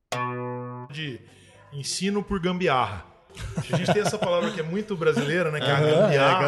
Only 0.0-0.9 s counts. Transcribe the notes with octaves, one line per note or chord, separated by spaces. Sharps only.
B2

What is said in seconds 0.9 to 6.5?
de ensino por gambiarra. A gente tem essa palavra que é muito brasileira, né? Que é a gambiarra.